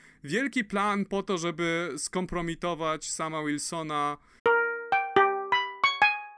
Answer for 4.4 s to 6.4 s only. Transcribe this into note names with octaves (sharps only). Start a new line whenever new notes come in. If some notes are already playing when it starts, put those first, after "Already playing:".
A#4
G5
G4
B5
C#6
G#5